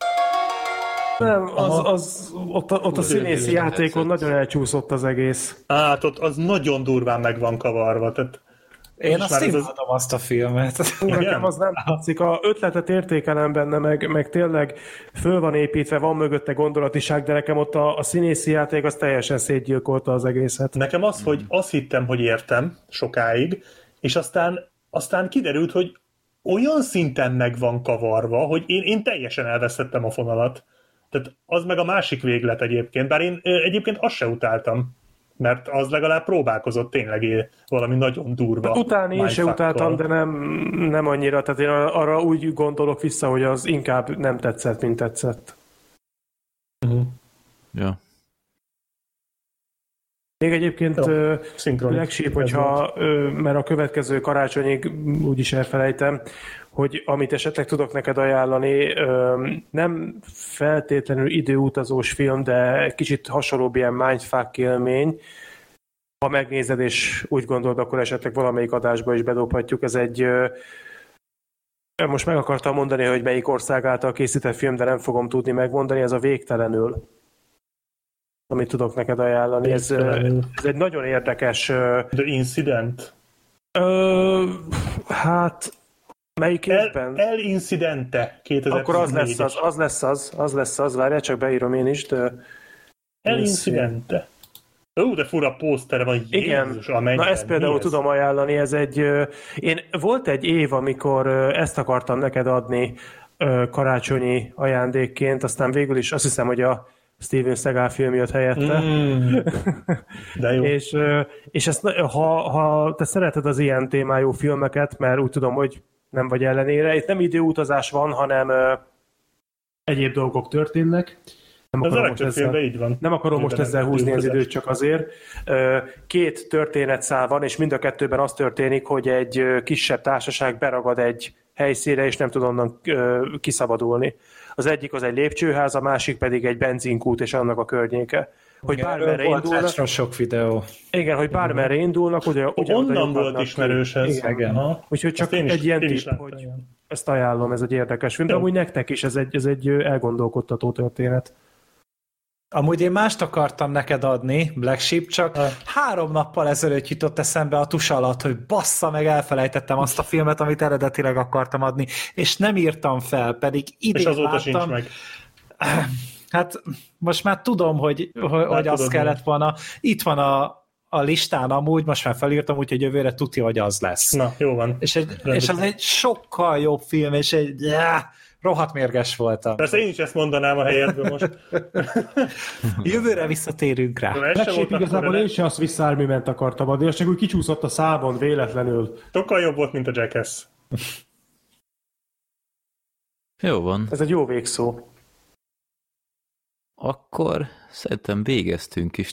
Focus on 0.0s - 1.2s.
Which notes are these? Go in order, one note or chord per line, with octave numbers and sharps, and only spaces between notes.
F5
C#5
F#4
A#4
F5
C#5
F#4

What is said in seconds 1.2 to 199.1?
nem, az, az, ott, a, ott a színészi játékon nagyon elcsúszott az egész. Hát ott az nagyon durván meg van kavarva. Tehát, Én azt ez az- imádom azt a filmet. Igen? Nekem az nem tetszik. A ötletet értékelem benne, meg, meg tényleg föl van építve, van mögötte gondolatiság, de nekem ott a, a színészi játék az teljesen szétgyilkolta az egészet. nekem az, hogy azt hittem, hogy értem sokáig, és aztán, aztán kiderült, hogy olyan szinten meg van kavarva, hogy én, én teljesen elvesztettem a fonalat. Tehát az meg a másik véglet egyébként, bár én egyébként azt se utáltam, mert az legalább próbálkozott tényleg valami nagyon durva. Utána én se utáltam, de nem, nem annyira. Tehát én arra úgy gondolok vissza, hogy az inkább nem tetszett, mint tetszett. Ja. Még egyébként Ez hogyha, ö, mert a következő karácsonyig úgyis elfelejtem, hogy amit esetleg tudok neked ajánlani, ö, nem feltétlenül időutazós film, de kicsit hasonlóbb ilyen mindfuck élmény. Ha megnézed és úgy gondolod, akkor esetleg valamelyik adásba is bedobhatjuk. Ez egy ö, most meg akartam mondani, hogy melyik ország által készített film, de nem fogom tudni megmondani, ez a Végtelenül amit tudok neked ajánlani. Ez, ez egy nagyon érdekes The Incident. Ö, hát, melyik El, évben? El Incidente 2014 Akkor az lesz az, az lesz az, az lesz az, várjál, csak beírom én is, de El Incidente. Ó, de fura pósztere van, igen, Jézus, a mennyben. na ezt például Mi ez? tudom ajánlani, ez egy, én, volt egy év, amikor ezt akartam neked adni karácsonyi ajándékként, aztán végül is azt hiszem, hogy a Steven Seagal film jött helyette. Mm. De jó. És, és ezt, ha, ha te szereted az ilyen témájú filmeket, mert úgy tudom, hogy nem vagy ellenére, itt nem időutazás van, hanem egyéb dolgok történnek. Nem akarom most legtöbb ezzel, így van. nem akarom most ezzel húzni az időt csak azért. Két történetszál van, és mind a kettőben az történik, hogy egy kisebb társaság beragad egy helyszínre, és nem tud onnan kiszabadulni. Az egyik az egy lépcsőház, a másik pedig egy benzinkút és annak a környéke. Hogy bármerre volt indulnak, extra sok videó. igen, hogy bármerre indulnak, ugye, ugye Onnan volt ki. ismerős ez. Igen. Igen. Aha. Úgyhogy csak én is- egy ilyen én is tipp, láttam, hogy igen. ezt ajánlom, ez egy érdekes film, de amúgy nektek is ez egy, ez egy elgondolkodtató történet. Amúgy én mást akartam neked adni, Black Sheep, csak Ah. három nappal ezelőtt jutott eszembe a tus alatt, hogy bassza meg, elfelejtettem azt a filmet, amit eredetileg akartam adni, és nem írtam fel, pedig idén És azóta láttam. sincs meg. Hát most már tudom, hogy, hogy, hogy az kellett volna. Itt van a, a listán amúgy, most már felírtam, úgyhogy jövőre tudja, hogy az lesz. Na, jó van. És, egy, és az egy sokkal jobb film, és egy já, rohadt mérges voltam. Persze én is ezt mondanám a helyedből most. Jövőre visszatérünk rá. Volt igazából én se azt Army ment akartam adni, csak úgy kicsúszott a számon véletlenül. Sokkal jobb volt, mint a Jackass. Jó van. Ez egy jó végszó. Akkor szerintem végeztünk is.